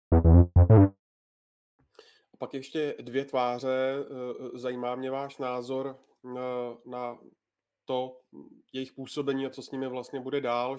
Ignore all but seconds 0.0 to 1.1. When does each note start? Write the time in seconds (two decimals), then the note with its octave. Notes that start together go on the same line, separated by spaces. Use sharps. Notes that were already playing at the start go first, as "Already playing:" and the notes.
0.12 E2
0.25 E2
0.34 F2
0.56 F2
0.70 A2
0.77 G2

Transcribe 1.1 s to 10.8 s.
A pak ještě dvě tváře. Zajímá mě váš názor na, na to jejich působení a co s nimi vlastně bude dál.